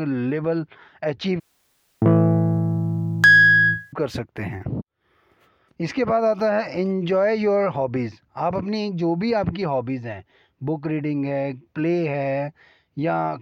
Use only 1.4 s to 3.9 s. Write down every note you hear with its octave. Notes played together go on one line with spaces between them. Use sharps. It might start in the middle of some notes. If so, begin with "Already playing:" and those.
A2 E3
G#6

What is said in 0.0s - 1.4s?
लेवल अचीव